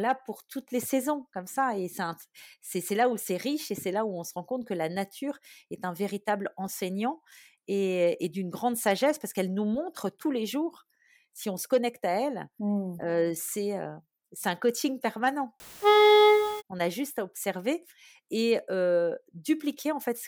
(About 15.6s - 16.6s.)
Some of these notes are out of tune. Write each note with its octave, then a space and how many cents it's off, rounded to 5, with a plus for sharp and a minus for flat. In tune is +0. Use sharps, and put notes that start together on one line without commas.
G#4 +25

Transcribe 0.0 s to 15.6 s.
l'a pour toutes les saisons comme ça et c'est c'est là où c'est riche et c'est là où on se rend compte que la nature est un véritable enseignant et, et d'une grande sagesse parce qu'elle nous montre tous les jours si on se connecte à elle mmh. euh, c'est euh, c'est un coaching permanent